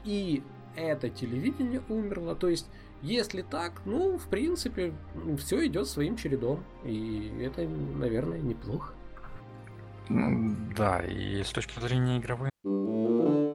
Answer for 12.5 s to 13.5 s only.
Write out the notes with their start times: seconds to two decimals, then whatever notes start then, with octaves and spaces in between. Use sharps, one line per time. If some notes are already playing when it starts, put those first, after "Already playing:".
12.65 G2
12.85 A2
13.05 A#2
13.20 E3
13.25 D3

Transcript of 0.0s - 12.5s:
И это телевидение умерло. То есть, если так, ну, в принципе, все идет своим чередом. И это, наверное, неплохо. Ну, да, и с точки зрения игровой